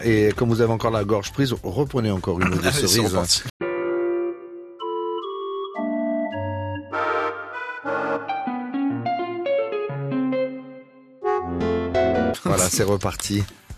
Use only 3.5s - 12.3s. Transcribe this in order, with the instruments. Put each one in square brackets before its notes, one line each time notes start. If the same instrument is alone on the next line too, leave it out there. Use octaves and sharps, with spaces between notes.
[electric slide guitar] F4 G4 B4 C#5
[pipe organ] F4 A4 B5
G4 C#6
G#3 A#3 D4 E5
G2 C#5 A#5
[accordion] D#4 F4 G4 A4 A#4
B4
A2 D#3 C#4 D4
[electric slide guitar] G5
B3
C#4
A#2
F5
F4
C#5
A4
G#4
C#3
C4
C5
[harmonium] F#4 G#4
F2
[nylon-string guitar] A3 F4
[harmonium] F2 A2 [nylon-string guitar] F#4 C5 E5
[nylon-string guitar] G3 A#3 B4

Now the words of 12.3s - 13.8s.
Voilà, c'est reparti.